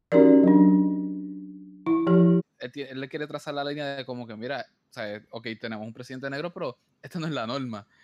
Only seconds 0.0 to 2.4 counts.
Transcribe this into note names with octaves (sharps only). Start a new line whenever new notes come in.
C#4 D#4 F#4 G4 A#4 D5
F#3 D4
E4
F3 G4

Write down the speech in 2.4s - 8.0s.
él, le quiere trazar la línea de como que, mira, o sea, ok, tenemos un presidente negro, pero esta no es la norma,